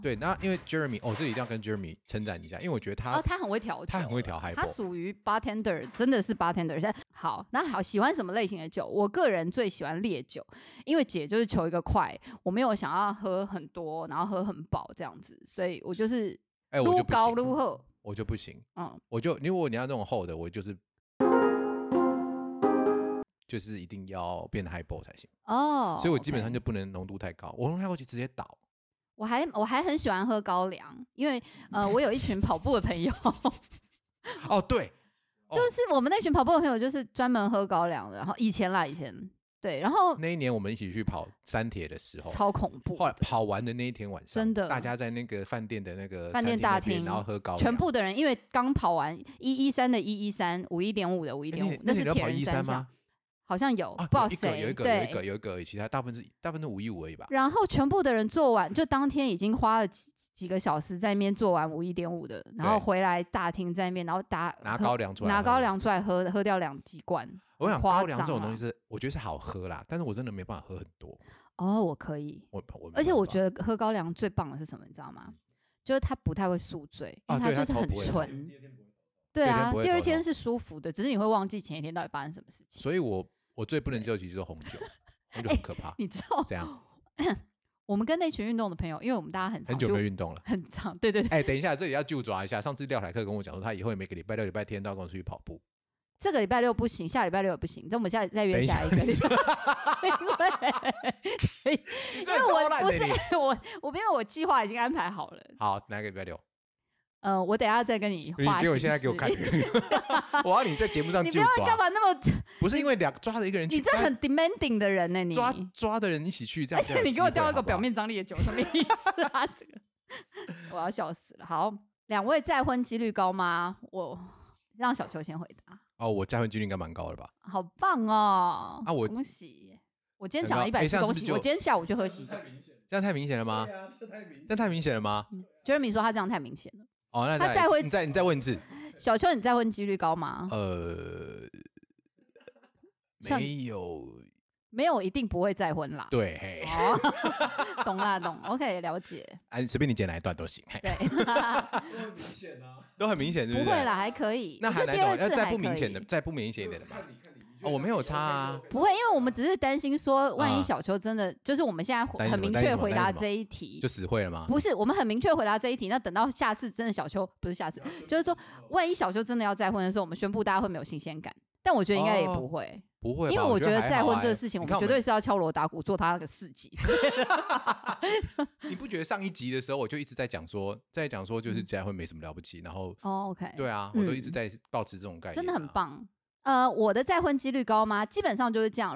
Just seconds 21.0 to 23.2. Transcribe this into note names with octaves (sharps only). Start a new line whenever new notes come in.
C4 F4 G#4
A#4
G#4
C4 F4
C4 D#4 G4 G#4
G#4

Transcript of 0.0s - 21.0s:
对，那因为 Jeremy，哦，这里一定要跟 Jeremy 称赞一下，因为我觉得他、哦，他很会调酒，他很会调 highball 他属于 bartender，真的是 bartender。好，那好，喜欢什么类型的酒？我个人最喜欢烈酒，因为姐就是求一个快，我没有想要喝很多，然后喝很饱这样子，所以我就是哎，我撸就不，高撸厚，我就不行，嗯，我就如果你要那种厚的，我就是